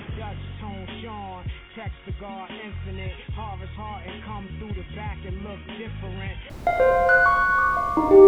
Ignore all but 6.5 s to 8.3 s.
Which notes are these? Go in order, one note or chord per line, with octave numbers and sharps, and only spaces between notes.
F5
C5
F#6
C#6
D6
F5
D#4
G4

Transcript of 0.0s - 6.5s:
Dutch Tone Sean, text the guard infinite. Harvest heart and come through the back and look different.